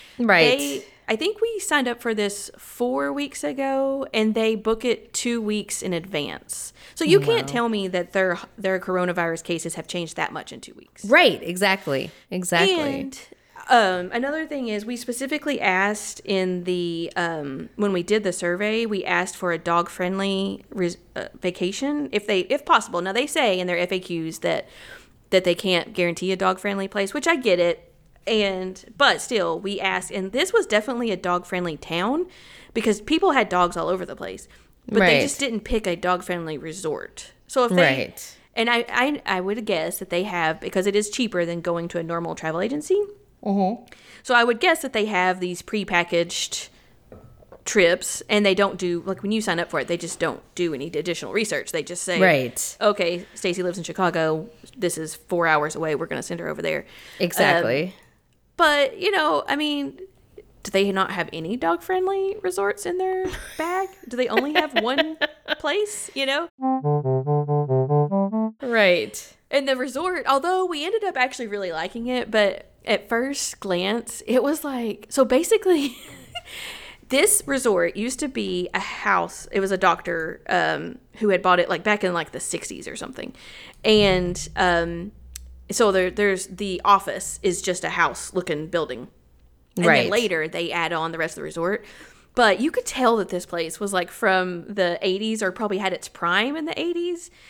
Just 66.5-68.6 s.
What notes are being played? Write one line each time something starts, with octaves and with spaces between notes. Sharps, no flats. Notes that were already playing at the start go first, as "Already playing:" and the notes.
C4
D3
C3
D3
D3
C3
D3
G3
A3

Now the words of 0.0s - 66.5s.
Right. They, I think we signed up for this four weeks ago and they book it two weeks in advance. So you can't tell me that their their coronavirus cases have changed that much in two weeks. Right, exactly. Exactly. And um, another thing is, we specifically asked in the um, when we did the survey, we asked for a dog friendly res- uh, vacation if they if possible. Now they say in their FAQs that that they can't guarantee a dog friendly place, which I get it. And but still, we asked, and this was definitely a dog friendly town because people had dogs all over the place, but they just didn't pick a dog friendly resort. So if they Right. and I, I I would guess that they have because it is cheaper than going to a normal travel agency. Mm-hmm. So I would guess that they have these prepackaged trips, and they don't do like when you sign up for it, they just don't do any additional research. They just say, Right. okay, Stacy lives in Chicago. This is four hours away. We're going to send her over there. Exactly. But you know, I mean. Do they not have any dog friendly resorts in their bag? Do they only have one place, you know?